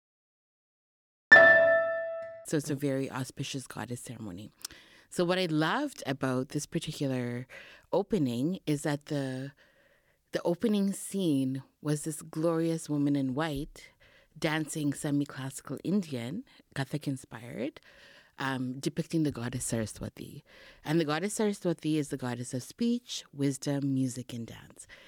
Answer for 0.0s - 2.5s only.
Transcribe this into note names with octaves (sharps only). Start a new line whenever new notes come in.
E5 A6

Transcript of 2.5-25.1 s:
So it's a very auspicious goddess ceremony. So what I loved about this particular opening is that the the opening scene was this glorious woman in white dancing semi-classical Indian, Kathak inspired, um, depicting the goddess Saraswati. And the goddess Saraswati is the goddess of speech, wisdom, music, and dance.